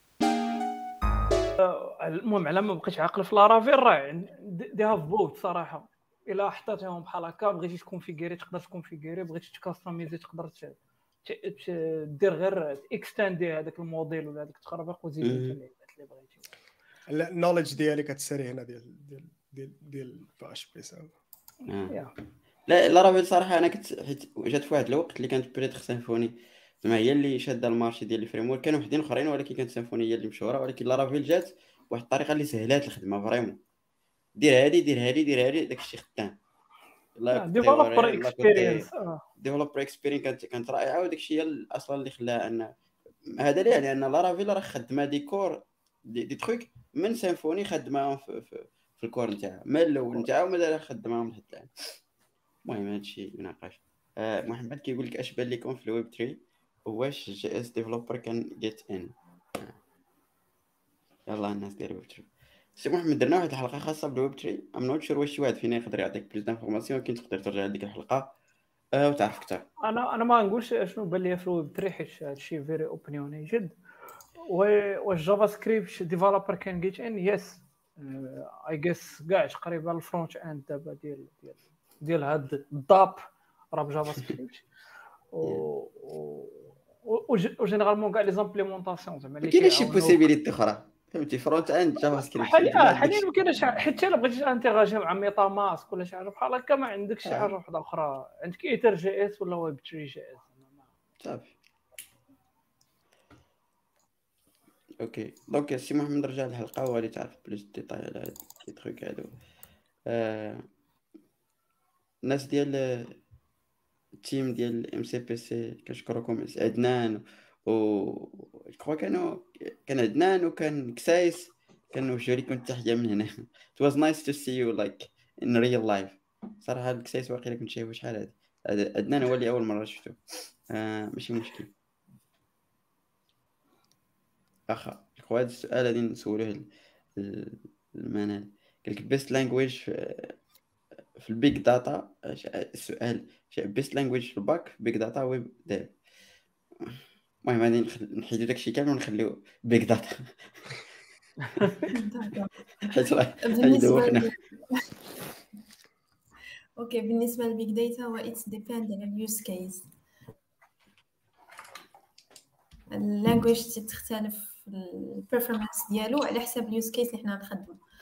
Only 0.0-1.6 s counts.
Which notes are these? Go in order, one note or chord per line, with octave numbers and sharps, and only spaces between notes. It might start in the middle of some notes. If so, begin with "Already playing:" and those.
A#3 D4 D#4 G#4 F5 G5
F#5
G#1 D2 G#2 D#6
E4 F#4 G#4 C#5 D5 E5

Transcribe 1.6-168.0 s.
المهم على ما بقيتش عاقل في لارافيل راه دي هاف بوت صراحة. إلا حطيتهم بحال هكا بغيتي تكونفيغوري تقدر تكونفيغوري بغيتي تكاستميزي تقدر دير غير اكستاندي هذاك الموديل ولا هذاك التخربيق وزيد اللي بغيتي. لا النولج ديالي كتسالي هنا ديال ديال ديال ديال باش بي لا لارافيل صراحة أنا كنت حيت جات في واحد الوقت اللي كانت بريتر سيمفوني زعما هي اللي شادة le marché ديال ال framework. كانوا وحدين أخرين ولكن كانت Symfony هي اللي مشهورة. ولكن Laravel جات بواحد الطريقة اللي سهلات الخدمة vraiment. دير هادي دير هادي دير هادي داكشي خدام. developer experience developer experience كانت رائعة وداك الشيء أصلا اللي خلاها ان هذا ليه؟ لأن Laravel راه خدمة des cores des, des trucs من Symfony خدماهم في, في, في ال core نتاعها. من الأول نتاعها ومازال خدماهم لحد الآن. المهم هذا الشيء يناقش. آه محمد كيقول لك اش بان لكم في الويب 3 واش JS developer can get in يلا الناس ديال الويب 3 سي محمد درنا واحد الحلقة خاصه بالويب 3 I'm not sure واش شي واحد فينا يقدر يعطيك plus d'informations ولكن تقدر ترجع لديك الحلقة آه وتعرف أكثر أنا أنا ما نقولش شنو بان لي في الويب 3 حيت هادشي very opinionated واش JavaScript developer can get in yes I guess كاع تقريبا ال front end دابا ديال ديال ديال هاد ال dApp راه ب JavaScript و généralement كاع les implémentations زعما كاين شي possibilité أخرى فهمتي؟ front end JavaScript. حاليا حاليا ما كاينش حتى الا بغيتي intéragir مع MetaMask ولا شي حاجة بحال هكا ما عندكش شي حاجة واحدة أخرى عندك Ether JS ولا ويب 3 JS. صافي. Okay. Donc سي محمد رجع الحلقة هو اللي تعرف plus détails على هاد les trucs هادو. آه، الناس ديال ال team ديال MCPC كنشكركم عدنان و كانوا كان عدنان وكان كسايس كنوجهوا لكم التحيه من هنا. It was nice to see you like in real life. صراحة الكسايس واقيلا كنت شايفه شحال هادي عدنان هو اللي أول مرة شفتو آه ماشي مشكل. أخا الخوات السؤال غادي نسولوه المنال قال لك best language في, في data. السؤال best language في ال back big data web dev. المهم غادي نحيدو داكشي كامل ونخليو big data حيت راه Okay بالنسبة لل big data هو it's depend على ال use case ال language تختلف ال performance ديالو على حساب ال use case اللي حنا نخدمو.